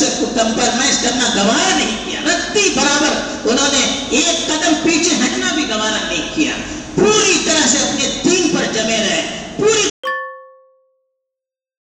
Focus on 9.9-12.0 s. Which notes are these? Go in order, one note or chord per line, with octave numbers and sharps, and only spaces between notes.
C5 C#6 A6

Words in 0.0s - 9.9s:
سے کمپرمائز کرنا گوارا نہیں کیا۔ رتی برابر انہوں نے ایک قدم پیچھے ہٹنا بھی گوارا نہیں کیا۔ پوری طرح سے اپنے دین پر جمے رہے، پوری